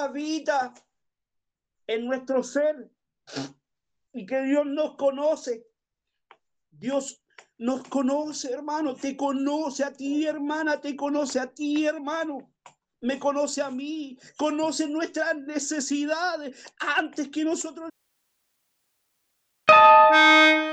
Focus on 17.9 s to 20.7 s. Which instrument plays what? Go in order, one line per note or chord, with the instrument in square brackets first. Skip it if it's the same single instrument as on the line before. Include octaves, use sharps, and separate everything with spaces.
[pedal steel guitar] D#5 A5
[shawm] D#4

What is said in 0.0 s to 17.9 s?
habita en nuestro ser y que Dios nos conoce. Dios nos conoce, hermano, te conoce a ti, hermana, te conoce a ti, hermano. Me conoce a mí, conoce nuestras necesidades. Antes que nosotros